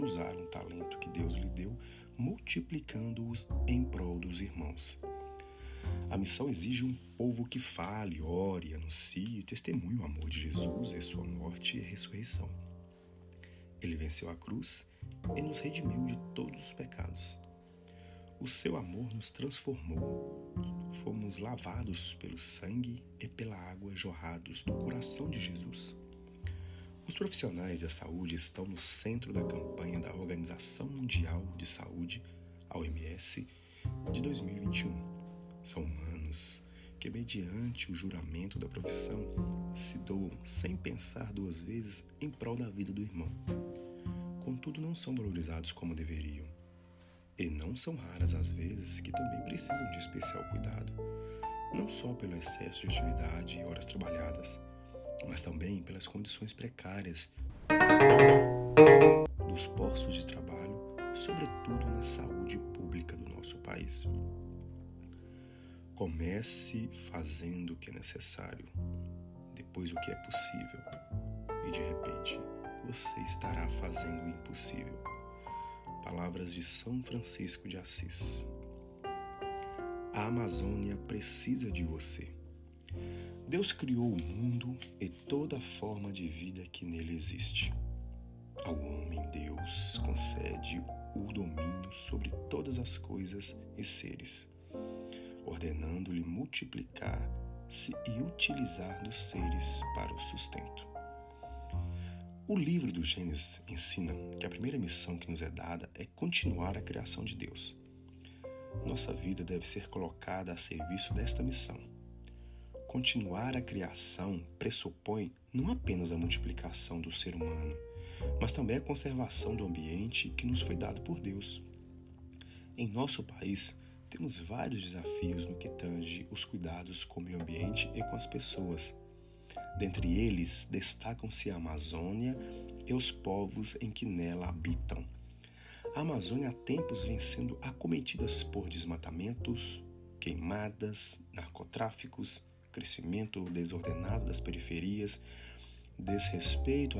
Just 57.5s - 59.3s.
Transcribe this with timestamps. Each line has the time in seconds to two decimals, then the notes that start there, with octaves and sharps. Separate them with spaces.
57.70 D#4
57.80 F#4
57.89 D#4
58.00 C#3
58.10 B2
58.19 C#3
58.28 B2
58.77 D#3
58.86 C#3
59.01 D#3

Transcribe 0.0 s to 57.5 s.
usaram o talento que Deus lhe deu, multiplicando-os em prol dos irmãos. A missão exige um povo que fale, ore, anuncie testemunhe o amor de Jesus e sua morte e ressurreição. Ele venceu a cruz e nos redimiu de todos os pecados. O seu amor nos transformou. Fomos lavados pelo sangue e pela água jorrados do coração de Jesus. Os profissionais da saúde estão no centro da campanha da Organização Mundial de Saúde, a OMS, de 2021 são humanos que, mediante o juramento da profissão, se doam sem pensar duas vezes em prol da vida do irmão. Contudo, não são valorizados como deveriam. E não são raras as vezes que também precisam de especial cuidado, não só pelo excesso de atividade e horas trabalhadas, mas também pelas condições precárias